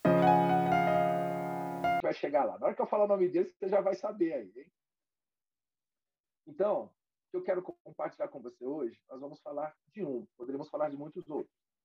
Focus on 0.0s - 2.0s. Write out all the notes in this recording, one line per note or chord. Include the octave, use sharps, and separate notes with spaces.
C#3 F3 D#5
F#5
G#5
F#5
F#5
F5
D#5
F5
F5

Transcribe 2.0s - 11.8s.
vai chegar lá. Na hora que eu falar o nome dele, você já vai saber aí. Hein? Então, o que eu quero compartilhar com você hoje, nós vamos falar de um. Poderíamos falar de muitos outros,